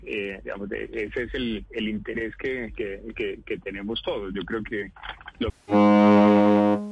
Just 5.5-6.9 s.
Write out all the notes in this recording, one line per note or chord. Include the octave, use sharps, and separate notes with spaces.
G#2 G#3